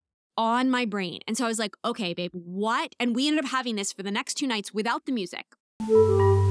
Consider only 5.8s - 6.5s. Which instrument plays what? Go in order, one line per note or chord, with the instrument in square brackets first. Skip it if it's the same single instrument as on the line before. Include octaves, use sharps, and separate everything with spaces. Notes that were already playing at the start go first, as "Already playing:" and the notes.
Already playing: [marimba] A3
[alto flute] A4
[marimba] G2
[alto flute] G4
[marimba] G2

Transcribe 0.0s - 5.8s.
on my brain. And so I was like, okay, babe, what? And we ended up having this for the next two nights without the music.